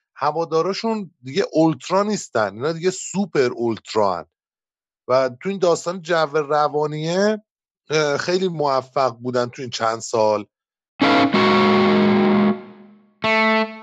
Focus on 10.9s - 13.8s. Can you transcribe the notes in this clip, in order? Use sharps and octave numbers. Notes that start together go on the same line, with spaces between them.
C#4 D#4 A4 B4 F5
G#3 A#3 F#4
A3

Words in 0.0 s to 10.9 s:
هواداراشون دیگه اولترا نیستن اینا دیگه سوپر اولترا هن. و تو این داستان جو روانیه خیلی موفق بودن تو این چند سال.